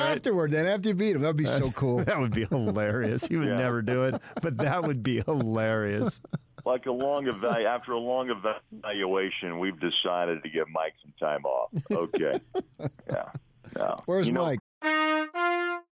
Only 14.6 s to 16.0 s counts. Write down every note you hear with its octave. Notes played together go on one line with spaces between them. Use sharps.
D#4
F4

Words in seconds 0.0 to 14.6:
right. afterward, then after you beat him. That'd be so cool. That would be hilarious. He would Yeah. never do it, but that would be hilarious. Like a long evalu- after a long evaluation, we've decided to give Mike some time off. Okay. Yeah. No. Where's You know, Mike?